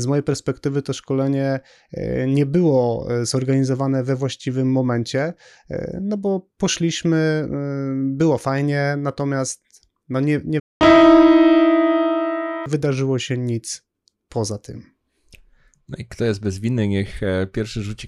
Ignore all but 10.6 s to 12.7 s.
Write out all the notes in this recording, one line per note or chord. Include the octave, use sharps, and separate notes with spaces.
D#4 E4